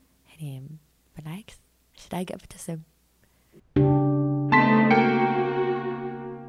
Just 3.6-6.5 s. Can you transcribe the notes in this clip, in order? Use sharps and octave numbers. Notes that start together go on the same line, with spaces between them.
C#3 D4 G4
A3 B3 C4 D#4 A5 C6 B6
A#3 F#4 G5 C#7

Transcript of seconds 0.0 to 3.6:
يعني بالعكس إيش رايق أبتسم؟